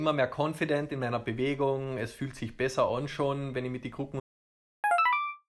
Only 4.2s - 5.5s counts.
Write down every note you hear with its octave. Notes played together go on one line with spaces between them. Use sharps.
G#5
F5
E6
B5
D6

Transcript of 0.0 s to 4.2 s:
immer mehr confident in meiner Bewegung, es fühlt sich besser an schon, wenn ich mit den Krücken